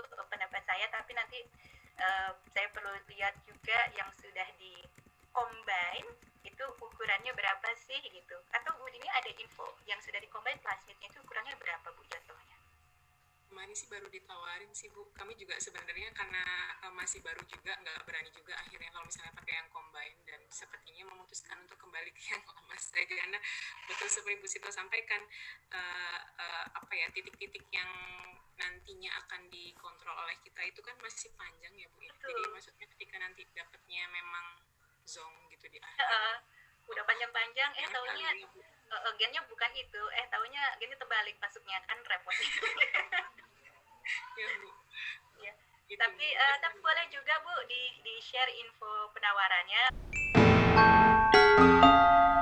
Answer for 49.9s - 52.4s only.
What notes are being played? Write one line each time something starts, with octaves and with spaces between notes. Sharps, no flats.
D7 E7
F1 E2 A2
A5 C#6 G6
G#4 F#5 F6 B6
F2 D#6
C#4 F5 D#6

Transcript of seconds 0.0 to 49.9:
pendapat saya tapi nanti uh, saya perlu lihat juga yang sudah di combine itu ukurannya berapa sih gitu. Atau Bu ini ada info yang sudah di combine plasmidnya itu ukurannya berapa Bu jatuhnya? Kemarin sih baru ditawarin sih bu. Kami juga sebenarnya karena uh, masih baru juga nggak berani juga akhirnya kalau misalnya pakai yang combine dan sepertinya memutuskan untuk kembali ke yang lama saja. Karena betul seperti Bu Sito sampaikan uh, uh, apa ya titik-titik yang nantinya akan dikontrol oleh kita itu kan masih panjang ya bu ya. jadi maksudnya ketika nanti dapatnya memang zong gitu di akhir. Uh, udah panjang-panjang. Eh tahunya uh, gennya bukan itu. Eh tahunya gennya terbalik masuknya kan repot. Ya bu. Ya gitu. tapi uh, tapi boleh juga bu di di share info penawarannya.